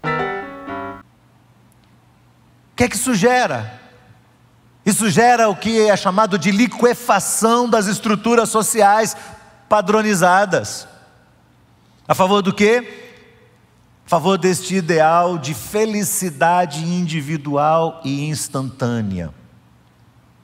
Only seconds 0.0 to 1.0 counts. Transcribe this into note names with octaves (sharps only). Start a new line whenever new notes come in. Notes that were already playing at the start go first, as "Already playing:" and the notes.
D#3 B3 A#4 E6 A6 B6
G3 F#5 A6
C#4
G2 C#4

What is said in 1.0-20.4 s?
que é que isso gera? Isso gera o que é chamado de liquefação das estruturas sociais padronizadas. A favor do quê? A favor deste ideal de felicidade individual e instantânea.